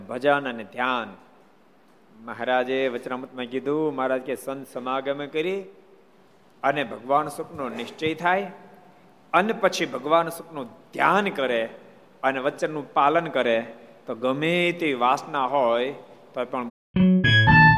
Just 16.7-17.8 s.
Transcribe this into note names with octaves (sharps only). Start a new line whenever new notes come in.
F#3
A2 G#6
D#1 A#1 A5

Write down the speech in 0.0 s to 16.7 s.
ભજન અને ધ્યાન. મહારાજે વચનામતમાં કીધું, મહારાજ કે સંત સમાગમ કરી અને ભગવાન સુખનો નિશ્ચય થાય અને પછી ભગવાન સુખનું ધ્યાન કરે અને વચનનું પાલન કરે, તો ગમે તે વાસના હોય તો પણ